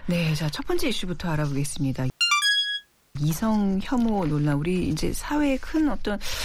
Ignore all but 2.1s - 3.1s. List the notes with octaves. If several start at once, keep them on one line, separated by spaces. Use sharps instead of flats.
F6
D6
G#6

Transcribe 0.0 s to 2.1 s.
네, 자, 첫 번째 이슈부터 알아보겠습니다.